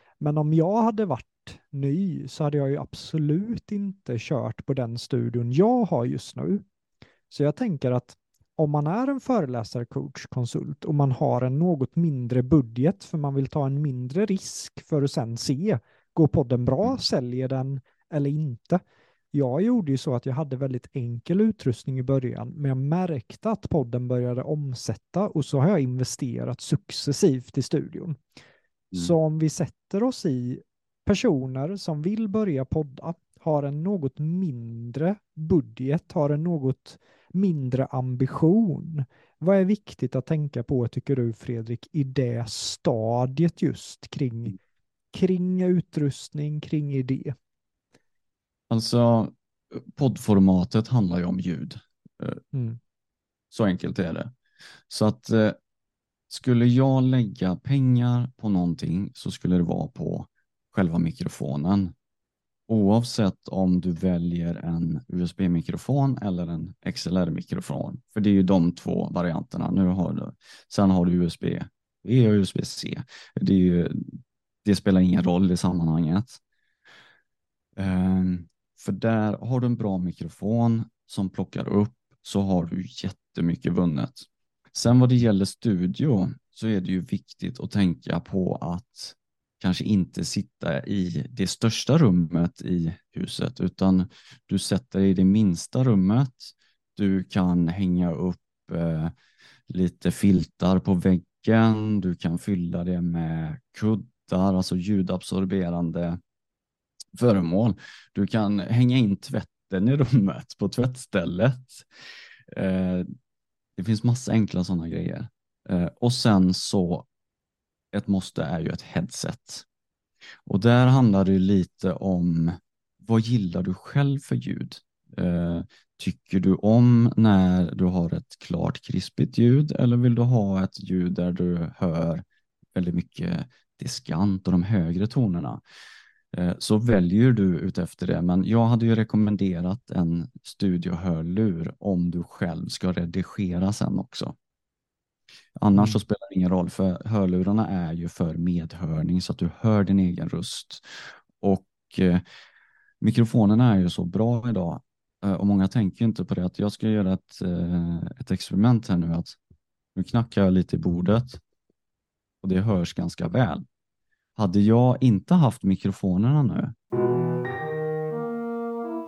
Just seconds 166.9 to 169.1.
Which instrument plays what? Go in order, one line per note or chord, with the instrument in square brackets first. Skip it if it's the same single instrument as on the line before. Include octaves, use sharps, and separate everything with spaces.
[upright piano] B2 [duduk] G#3
[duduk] E3
[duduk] G4 [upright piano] A#6
[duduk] D#3
A#3
E4